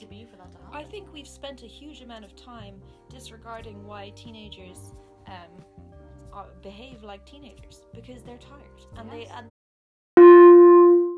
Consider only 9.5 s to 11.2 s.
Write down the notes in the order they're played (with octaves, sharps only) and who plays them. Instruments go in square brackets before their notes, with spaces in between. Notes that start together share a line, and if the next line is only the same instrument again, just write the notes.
[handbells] F4